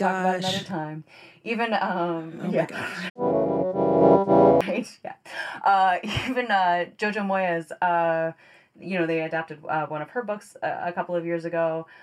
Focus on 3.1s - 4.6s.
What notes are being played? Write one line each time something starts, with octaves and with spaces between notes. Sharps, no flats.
F#2 C#3 E3 G3 B3
F#3 A3
G3
F#3
F#2 C#3 E3 G3
G3
E2 C#3 E3 G3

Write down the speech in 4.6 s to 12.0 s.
right, yeah. Uh, even uh, Jojo Moyes, uh, you know, they adapted uh, one of her books a, a couple of years ago,